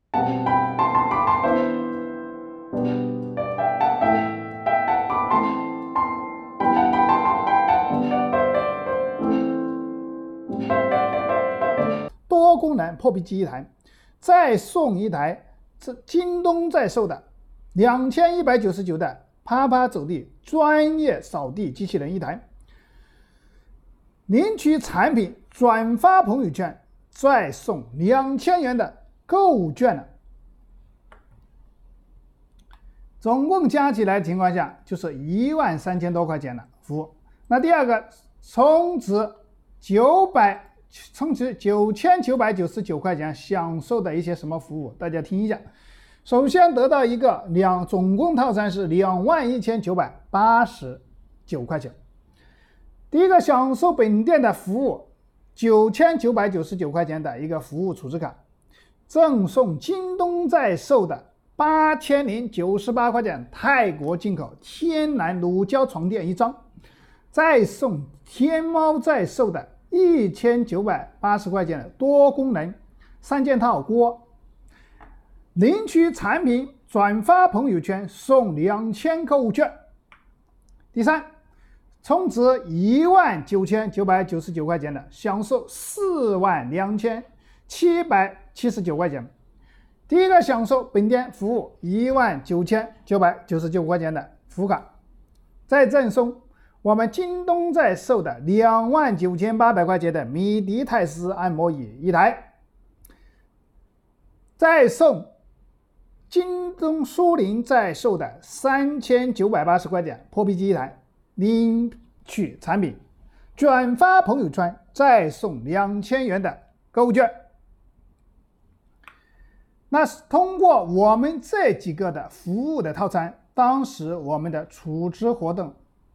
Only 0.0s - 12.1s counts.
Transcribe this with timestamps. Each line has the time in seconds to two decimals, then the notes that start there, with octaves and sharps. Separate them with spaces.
0.14 B2 G3 C4 F#5 A5
0.46 G5 B5
0.79 A5 C6
0.95 A5 C6
1.11 B5 D6
1.27 A5 C6
1.43 E3 B3 D4 C5 E5
2.73 B2 G3 B3 D4
3.37 D5
3.58 E5 G5
3.80 F#5 A5
4.01 A2 E3 A3 E5 G5
4.66 E5 G5
4.88 F#5 A5
5.10 B5 D6
5.31 E3 A3 C4 A5 C6
5.95 A5 C6
6.60 E3 G3 B3 D4 G5 B5
6.76 F#5 A5
6.93 G5 B5
7.09 A5 C6
7.25 A5 C6
7.47 G5 B5
7.68 F#5 A5
7.90 D3 G3 B3 D4
8.11 D5 F#5
8.33 C5 E5
8.54 D5
8.86 C5
9.19 E3 A3 C4
10.48 A2 G3 C4
10.70 C5 E5
10.91 D5 F#5
11.13 D5
11.29 C5 E5
11.61 C5 E5
11.77 D3 A3 D4 D5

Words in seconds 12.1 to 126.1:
多功能破壁机一台，再送一台是京东在售的两千一百九十九的啪啪走地专业扫地机器人一台。领取产品转发朋友圈，再送两千元的购物券了。总共加起来情况下就是一万三千多块钱的服务。那第二个充值九百，充值九千九百九十九块钱享受的一些什么服务？大家听一下。首先得到一个两，总共套餐是两万一千九百八十九块钱。第一个享受本店的服务，九千九百九十九块钱的一个服务储值卡，赠送京东在售的。八千零九十八块钱泰国进口天然乳胶床垫一张，再送天猫在售的一千九百八十块钱的多功能三件套锅。领取产品转发朋友圈送两千购物券。第三，充值一万九千九百九十九块钱的，享受四万两千七百七十九块钱。第一个享受本店服务一万九千九百九十九块钱的服务卡，再赠送我们京东在售的两万九千八百块钱的米迪泰斯按摩椅一台，再送京东苏宁在售的三千九百八十块钱破壁机一台，领取产品，转发朋友圈再送两千元的购物券。那是通过我们这几个的服务的套餐，当时我们的储值活动